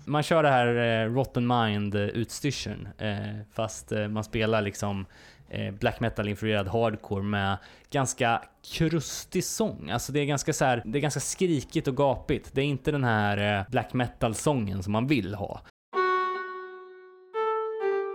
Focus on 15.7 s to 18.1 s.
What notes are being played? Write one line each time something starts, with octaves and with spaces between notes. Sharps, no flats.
F#4
A4
G4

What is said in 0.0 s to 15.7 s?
Man kör det här eh, Rotten Mind eh, fast eh, man spelar liksom Eh, black metal-influerad hardcore med ganska krustig sång. Alltså det är ganska så här, det är ganska skrikigt och gapigt. Det är inte den här eh, black metal-sången som man vill ha.